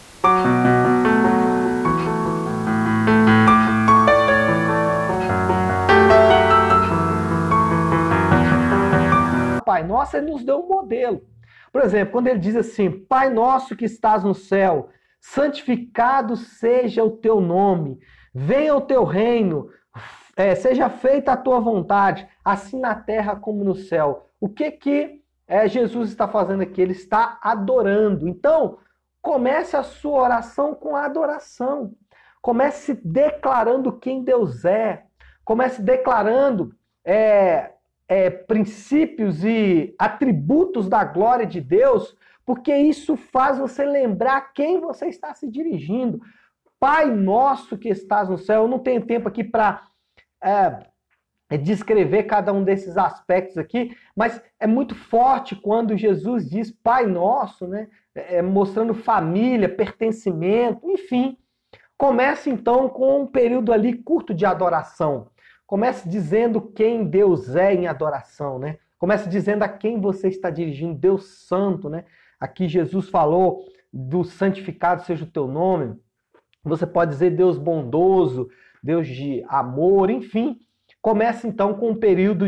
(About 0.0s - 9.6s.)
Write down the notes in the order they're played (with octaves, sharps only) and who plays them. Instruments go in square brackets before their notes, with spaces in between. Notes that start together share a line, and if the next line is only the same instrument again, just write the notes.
[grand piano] F#3 D6
B2
B2
B2
A3
F#3
A3
F#3
E3 C#6
A3
E3
A2
A2
A2
A3
A2
A2 D6
A2
A3 C#6
A2 D5
A2 C#5
E3
A3
A2
F#3
F#2
F#3
F#2
A3 G4
A3 E5
F#3 F#5
A3 E6
F#2 E6
E3
A3
E3
A3 C#6
E3
E3
F#2
E2
E2
G3
E2
E2 D6
B2